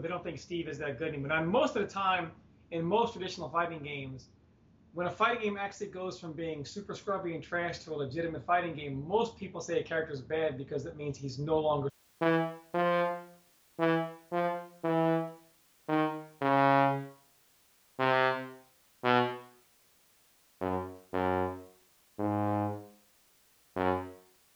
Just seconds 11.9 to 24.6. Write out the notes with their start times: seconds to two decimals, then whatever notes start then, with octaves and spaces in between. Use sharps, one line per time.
12.22 E3
12.74 F3
13.79 E3
14.32 F3
14.84 E3
15.89 D#3
16.41 C#3
17.99 C3
19.04 B2
20.61 F#2
21.13 F#2
22.19 G#2
23.76 F#2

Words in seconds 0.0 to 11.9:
that don't think Steve is that good anymore. But most of the time, in most traditional fighting games, when a fighting game actually goes from being super scrubby and trash to a legitimate fighting game, most people say a character is bad because that means he's no longer